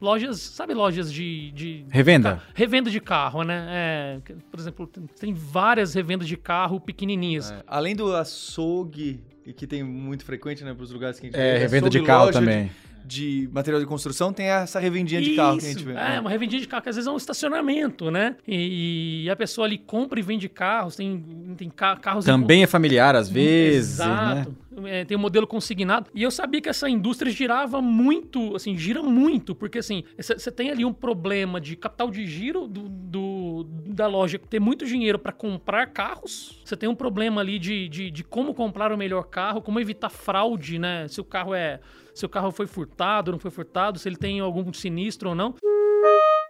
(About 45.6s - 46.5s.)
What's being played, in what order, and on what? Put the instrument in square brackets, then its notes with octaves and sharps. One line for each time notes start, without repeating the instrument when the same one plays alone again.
[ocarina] G#4
[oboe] D#5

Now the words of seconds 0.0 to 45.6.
Lojas, sabe lojas de... de Revenda? ca- Revenda de carro, né? É, por exemplo, tem- várias revendas de carro pequenininhas. É, Além do açougue, e que tem muito frequente, né, pros lugares que a gente É, vê, revenda de carro também. De, de material de construção, tem essa revendinha de carro que a gente Isso, vê. É, uma revendinha de carro, que às vezes é um estacionamento, né? E, e a pessoa ali compra e vende carros, tem, tem ca- carros... em Também é familiar às vezes, né? Exato. É, tem um modelo consignado. E eu sabia que essa indústria girava muito, assim, gira muito, porque assim, você tem ali um problema de capital de giro do, do- da loja ter muito dinheiro para comprar carros. Você tem um problema ali de, de, de como comprar o melhor carro, como evitar fraude, né? Se o carro é. Se o carro foi furtado, não foi furtado, se ele tem algum sinistro ou não.